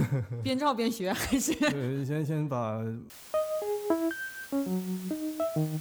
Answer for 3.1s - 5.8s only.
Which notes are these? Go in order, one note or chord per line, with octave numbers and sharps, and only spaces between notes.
D#5
G#4
E4
G6
C#4
F#3
D#4
E5
D#3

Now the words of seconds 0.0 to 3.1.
边照边学还是对，先先把